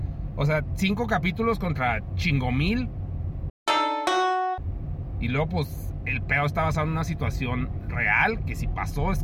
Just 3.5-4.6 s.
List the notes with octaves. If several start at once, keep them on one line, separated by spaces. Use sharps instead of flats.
D4 D#4 A4
F#4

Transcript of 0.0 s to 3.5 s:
O sea, cinco capítulos contra chingomil.